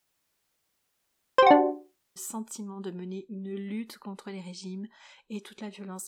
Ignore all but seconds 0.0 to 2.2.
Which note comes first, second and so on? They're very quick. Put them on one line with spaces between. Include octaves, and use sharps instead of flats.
C5 G4 F#4 D4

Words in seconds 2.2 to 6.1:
sentiment de mener une lutte contre les régimes et toute la violence